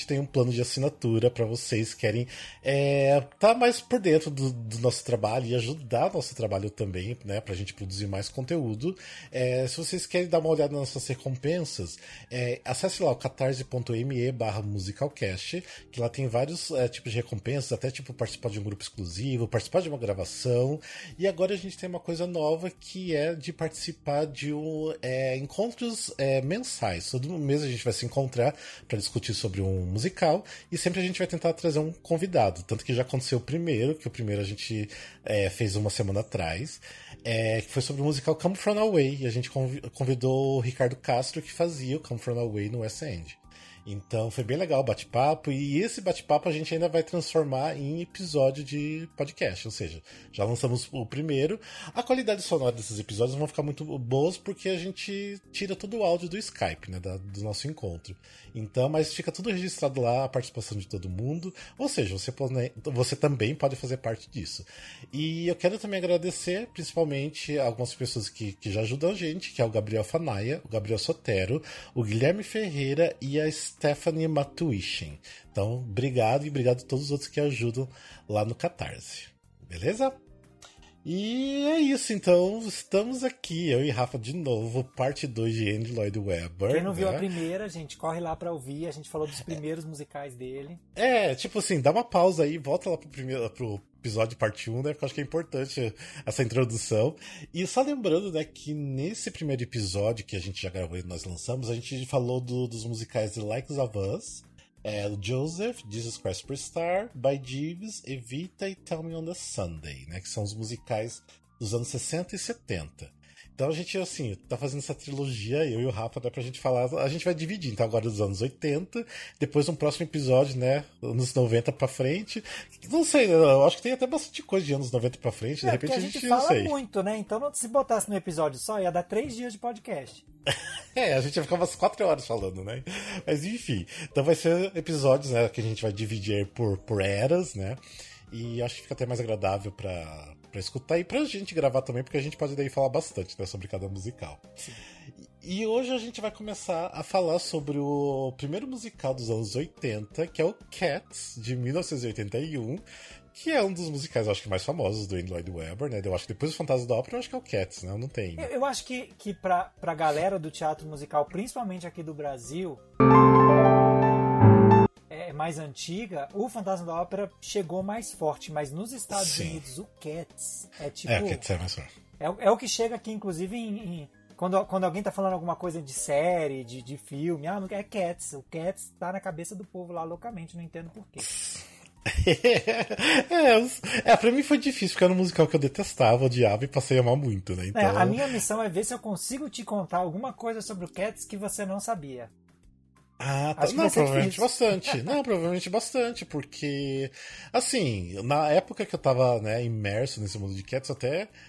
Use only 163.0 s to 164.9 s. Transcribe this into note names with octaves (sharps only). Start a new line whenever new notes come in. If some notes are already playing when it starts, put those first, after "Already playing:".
Already playing: C2 C3 A3 D6
A5
C6
C6
A5
D5
E5
G5
A5
A1 A2 G3
A5